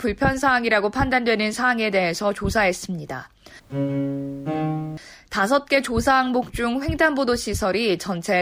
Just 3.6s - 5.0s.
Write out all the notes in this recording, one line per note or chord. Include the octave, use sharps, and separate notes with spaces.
C#3
D#3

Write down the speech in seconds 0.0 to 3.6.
불편 사항이라고 판단되는 사항에 대해서 조사했습니다.